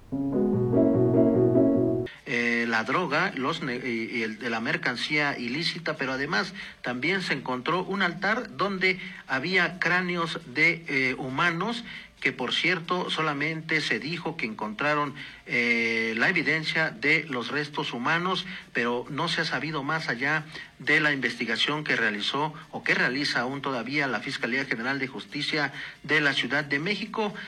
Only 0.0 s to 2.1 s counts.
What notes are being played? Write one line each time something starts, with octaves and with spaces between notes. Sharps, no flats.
C#3
G#3 B3 F#4
B2
A#3 C#4 E4
B2
A#3 C#4 E4
B2
A#3 C#4 E4
B2